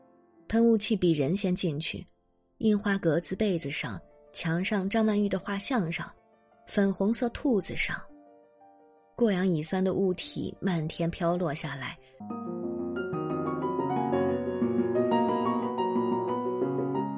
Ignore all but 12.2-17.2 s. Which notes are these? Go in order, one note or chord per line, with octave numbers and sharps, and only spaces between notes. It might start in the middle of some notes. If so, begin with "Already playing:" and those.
Already playing: G#2
A#3 D#6
F3
F2
F2
F#3 F6
D#3 D#6
F2 D#6
F2 C#6
F#3 B5
C#3 A#5
F#5
A#3 G#5
F#2 C#5
B3
F#3
A#2
A#2
B2 D#5
A#3 A#5
A#3 B5
B2 C#6
B3 B5
F#3 A#5
A#2 B5
A#2 A#5
B3 B5
F#3
C#3
C#3
G#3 A#5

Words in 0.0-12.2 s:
喷雾器比人先进去，印花格子被子上、墙上张曼玉的画像上、粉红色兔子上，过氧乙酸的物体漫天飘落下来，